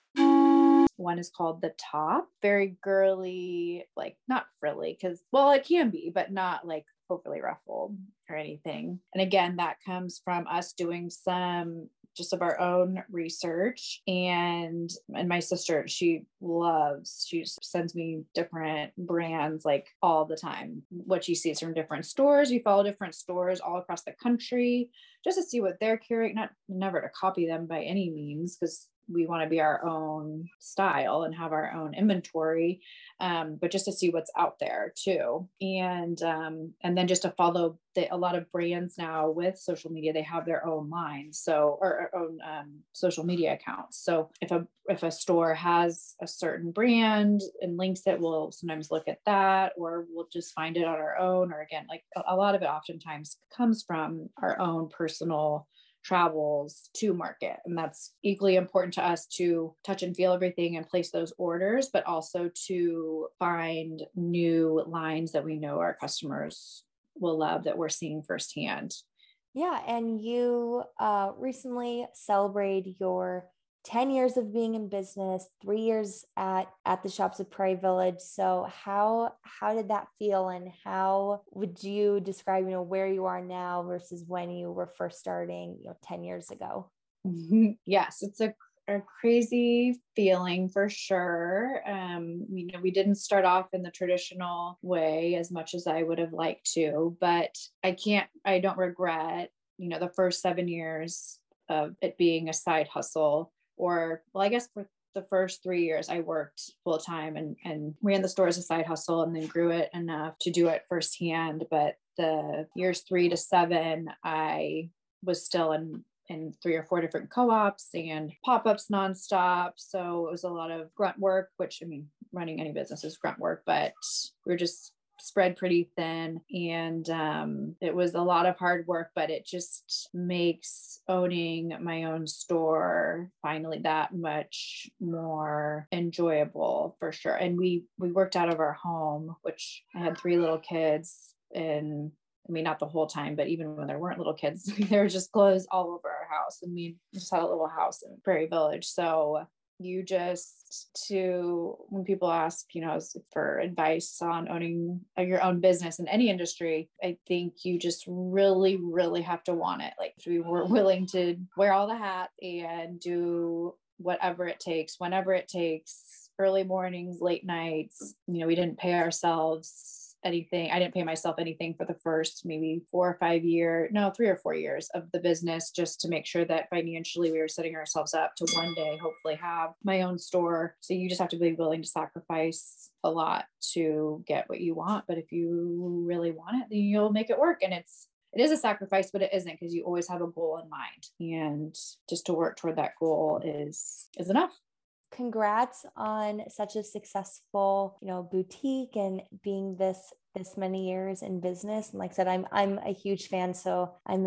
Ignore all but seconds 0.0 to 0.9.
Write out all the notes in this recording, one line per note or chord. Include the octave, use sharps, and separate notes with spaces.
C#4 E4